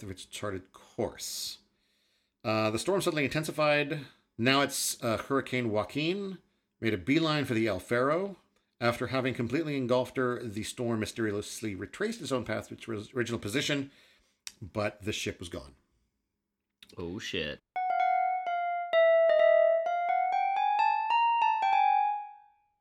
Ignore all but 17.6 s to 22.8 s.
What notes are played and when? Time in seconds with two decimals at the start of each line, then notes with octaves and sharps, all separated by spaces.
17.76 F#5
17.90 F5
18.00 F#5
18.47 F5
18.93 E5
19.29 D#5
19.39 E5
19.86 F5
20.09 F#5
20.32 G5
20.56 G#5
20.79 A5
21.10 A#5
21.42 A5
21.62 G5
21.73 G#5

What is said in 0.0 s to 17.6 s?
of its charted course. Uh, the storm suddenly intensified. Now it's uh, Hurricane Joaquin made a beeline for the El Faro. After having completely engulfed her, the storm mysteriously retraced its own path to its original position, but the ship was gone. Oh shit.